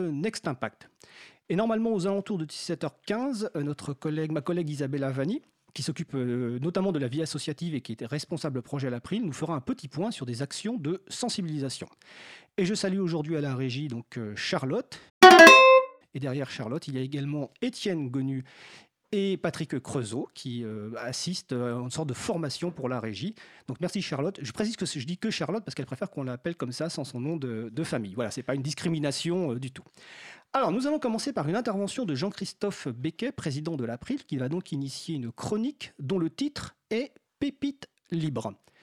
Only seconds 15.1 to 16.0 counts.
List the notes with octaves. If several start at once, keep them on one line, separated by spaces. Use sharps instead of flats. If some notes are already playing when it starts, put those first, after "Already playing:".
F#4
F4
E4
C5